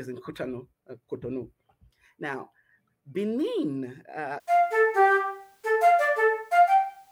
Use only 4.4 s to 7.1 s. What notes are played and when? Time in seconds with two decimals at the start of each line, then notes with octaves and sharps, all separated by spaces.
4.48 F5
4.71 A4
4.94 G4
5.64 A4
5.81 F5
5.99 D5
6.16 A4
6.51 F5
6.68 G5